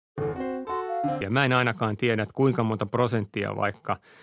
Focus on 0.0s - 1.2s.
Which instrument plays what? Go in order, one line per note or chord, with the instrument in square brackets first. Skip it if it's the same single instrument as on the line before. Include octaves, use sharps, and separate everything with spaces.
[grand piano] G1 E2 [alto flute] A4
[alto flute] C4 [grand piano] F#4 C5
[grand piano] F#4 A4 [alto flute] C6
[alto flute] F5
[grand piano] D3 C4